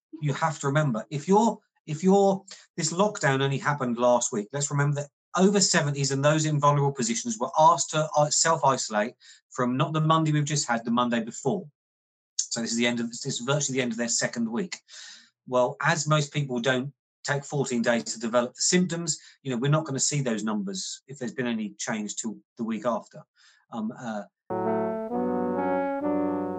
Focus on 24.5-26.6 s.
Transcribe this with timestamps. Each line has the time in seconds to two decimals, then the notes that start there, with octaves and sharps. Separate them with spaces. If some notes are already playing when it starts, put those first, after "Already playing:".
Already playing: A2 F#3
24.64 A3
25.10 G2 F#3 B3
25.55 C#4
26.00 G2 F#3 D4